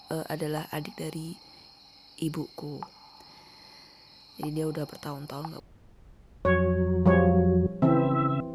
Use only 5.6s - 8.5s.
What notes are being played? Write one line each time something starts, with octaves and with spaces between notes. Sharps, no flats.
F2 F#3 C#5
F3 G3 C#5
C#3 E3 C4 E5